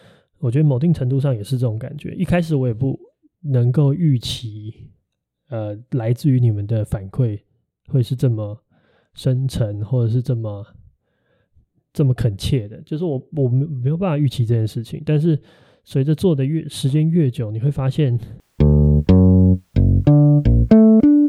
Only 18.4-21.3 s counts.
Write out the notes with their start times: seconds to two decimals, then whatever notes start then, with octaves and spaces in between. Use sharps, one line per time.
18.60 D2
19.09 F#2
19.76 F#1
20.07 D3
20.45 A#1
20.71 A3
21.03 D4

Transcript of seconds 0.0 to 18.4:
我觉得某定程度上也是这种感觉。一开始我也不能够预期，呃，来自于你们的反馈会是这么深沉，或者是这么这么恳切的。就是我我没没有办法预期这件事情。但是随着做的越时间越久，你会发现。